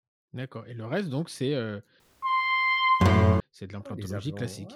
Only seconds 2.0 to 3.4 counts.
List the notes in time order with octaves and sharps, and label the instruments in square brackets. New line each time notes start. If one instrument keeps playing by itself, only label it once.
[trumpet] C6
[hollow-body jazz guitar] F#2 A2